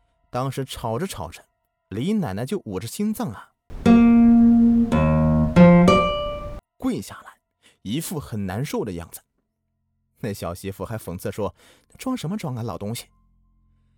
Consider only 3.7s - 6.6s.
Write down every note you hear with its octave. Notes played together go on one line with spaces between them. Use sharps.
A#3
D#2
F3
D5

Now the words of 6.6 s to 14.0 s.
跪下来，一副很难受的样子。那小媳妇还讽刺说：“装什么装啊，老东西！”